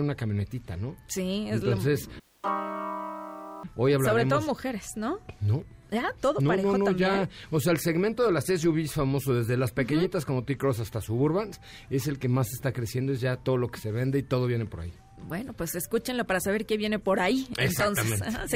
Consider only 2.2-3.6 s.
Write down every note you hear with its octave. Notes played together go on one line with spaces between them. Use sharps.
G3 D#4 E5 C#6